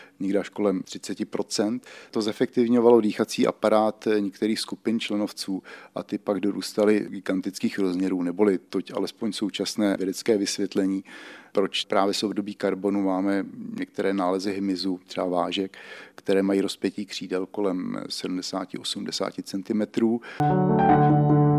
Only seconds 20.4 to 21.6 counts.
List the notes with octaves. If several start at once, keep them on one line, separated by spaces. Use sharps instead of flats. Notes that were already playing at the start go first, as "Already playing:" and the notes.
Already playing: D3 F#5
F#3
A3
G5
D3 F#5
D3
D3